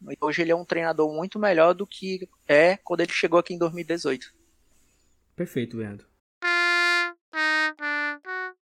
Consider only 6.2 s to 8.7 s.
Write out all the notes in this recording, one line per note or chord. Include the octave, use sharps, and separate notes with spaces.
F4
D#4
D4
F#4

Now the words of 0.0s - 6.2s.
Hoje ele é um treinador muito melhor do que é quando ele chegou aqui em 2018. Perfeito, Leandro.